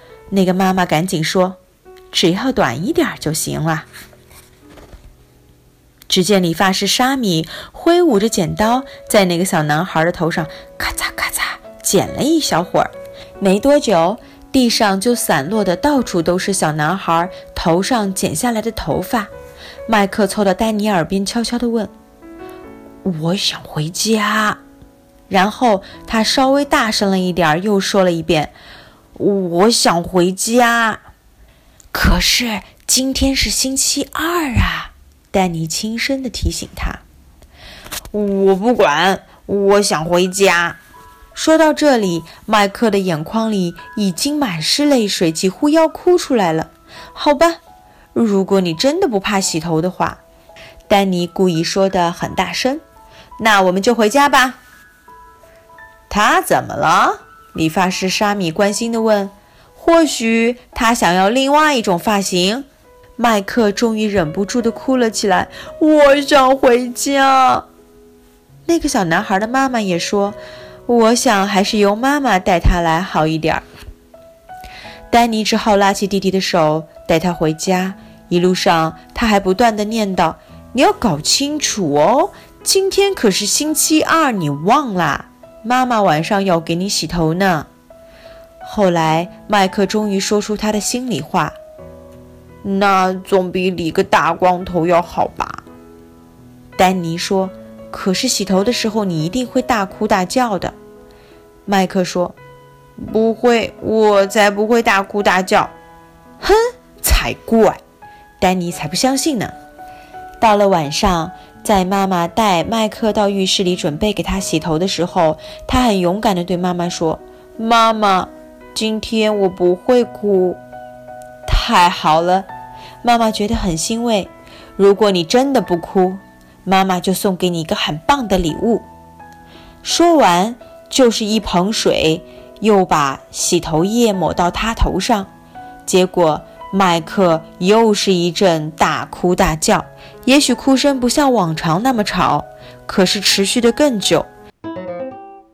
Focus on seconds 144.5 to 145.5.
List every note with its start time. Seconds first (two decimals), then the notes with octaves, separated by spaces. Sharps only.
144.64 E4
144.76 F#3
144.88 F3
144.99 C4
145.11 G4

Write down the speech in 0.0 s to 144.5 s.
那个妈妈赶紧说：“只要短一点就行了。”只见理发师沙米挥舞着剪刀，在那个小男孩的头上咔嚓咔嚓剪了一小会儿。没多久，地上就散落的到处都是小男孩头上剪下来的头发。麦克凑到丹尼耳边，悄悄地问：“我想回家。”然后他稍微大声了一点，又说了一遍：“我想回家。”可是今天是星期二啊！丹尼轻声地提醒他：“我不管，我想回家。”说到这里，麦克的眼眶里已经满是泪水，几乎要哭出来了。好吧，如果你真的不怕洗头的话，丹尼故意说的很大声，那我们就回家吧。他怎么了？理发师沙米关心地问。或许他想要另外一种发型。麦克终于忍不住地哭了起来。我想回家。那个小男孩的妈妈也说：“我想还是由妈妈带他来好一点儿。”丹尼只好拉起弟弟的手，带他回家。一路上，他还不断的念叨：“你要搞清楚哦，今天可是星期二，你忘啦？”妈妈晚上要给你洗头呢。后来，麦克终于说出他的心里话：“那总比理个大光头要好吧？”丹尼说：“可是洗头的时候，你一定会大哭大叫的。”麦克说：“不会，我才不会大哭大叫。”哼，才怪！丹尼才不相信呢。到了晚上。在妈妈带麦克到浴室里准备给他洗头的时候，他很勇敢地对妈妈说：“妈妈，今天我不会哭。”太好了，妈妈觉得很欣慰。如果你真的不哭，妈妈就送给你一个很棒的礼物。说完，就是一盆水，又把洗头液抹到他头上，结果。麦克又是一阵大哭大叫，也许哭声不像往常那么吵，可是持续的更久，